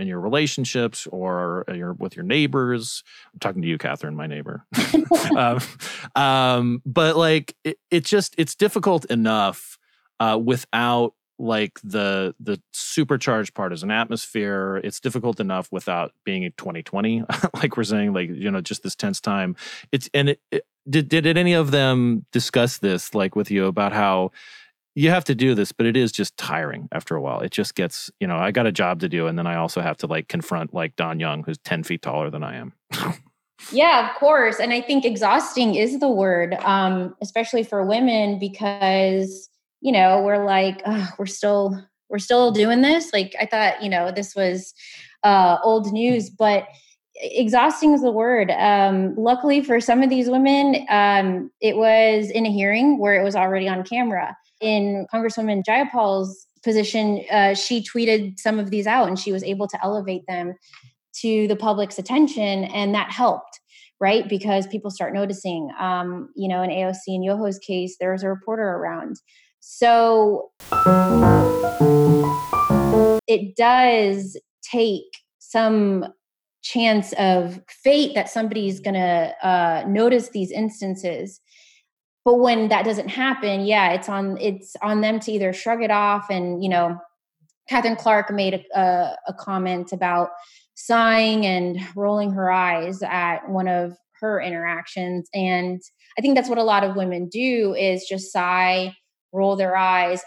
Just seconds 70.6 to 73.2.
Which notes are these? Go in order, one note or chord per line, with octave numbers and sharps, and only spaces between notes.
E6
F#3
D#2
G#1
B4
F5
D3
D3
B5
D6
C#2
A3